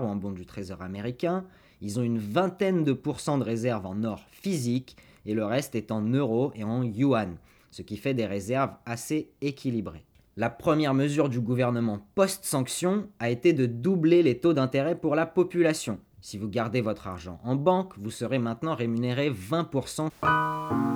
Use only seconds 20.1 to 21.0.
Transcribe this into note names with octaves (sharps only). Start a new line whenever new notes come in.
D#3 B5 D6 D#6 F#6
A#2 C#3 A#4